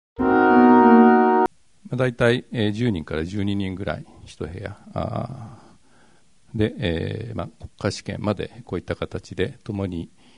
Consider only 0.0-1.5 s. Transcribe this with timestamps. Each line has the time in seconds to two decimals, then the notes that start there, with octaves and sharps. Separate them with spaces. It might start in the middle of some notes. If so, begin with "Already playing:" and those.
0.19 C4 D#4 F#4 A#4
0.50 B3
0.81 A#3